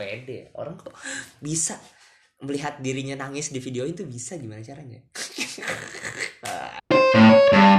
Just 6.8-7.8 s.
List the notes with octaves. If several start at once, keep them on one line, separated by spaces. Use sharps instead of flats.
C5
A2
C#5
G2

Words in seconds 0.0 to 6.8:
pede orang kok bisa melihat dirinya nangis di video itu? Bisa gimana caranya? Ah,